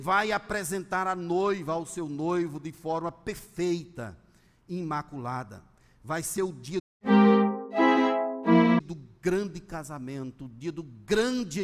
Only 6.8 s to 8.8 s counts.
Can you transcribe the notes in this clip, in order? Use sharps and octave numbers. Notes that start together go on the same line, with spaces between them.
G#3 C4 G4 A#4
C4 E4 G#4 E5
F3 A#3 E4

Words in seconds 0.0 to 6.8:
vai apresentar a noiva ao seu noivo de forma perfeita, imaculada. Vai ser o dia